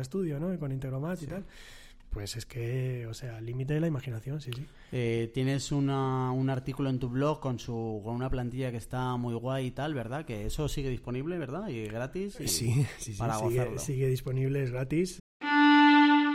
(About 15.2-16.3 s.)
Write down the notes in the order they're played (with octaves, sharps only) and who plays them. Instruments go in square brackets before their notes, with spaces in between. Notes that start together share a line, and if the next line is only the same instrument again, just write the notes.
[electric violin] D4